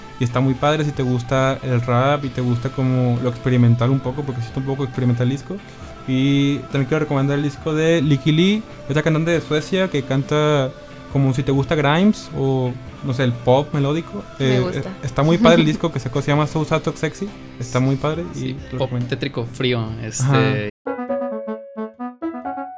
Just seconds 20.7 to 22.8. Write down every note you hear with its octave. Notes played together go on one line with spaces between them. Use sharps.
C#4 B4
B3
B3 C#5
B3
A3
A3
A3
B3
E4 E5
B3
C#4 F#5
C#4